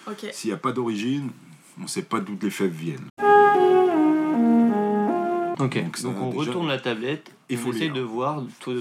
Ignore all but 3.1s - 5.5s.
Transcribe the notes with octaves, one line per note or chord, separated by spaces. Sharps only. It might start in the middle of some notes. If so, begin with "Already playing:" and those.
G#4
F#4
D#4
A#3
G#3
F4